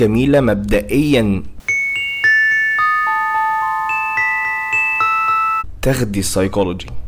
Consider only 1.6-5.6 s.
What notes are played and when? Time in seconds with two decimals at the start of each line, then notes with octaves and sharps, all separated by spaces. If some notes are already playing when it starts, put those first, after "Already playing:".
1.68 C#7
1.96 F7
2.24 A6
2.51 C#7
2.79 D#6
3.07 A5
3.34 A5
3.62 C6
3.89 E7
4.17 B6
4.45 B6
4.73 E7
5.00 E6
5.28 E6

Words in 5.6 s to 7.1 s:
تاخدي السايكولوجي؟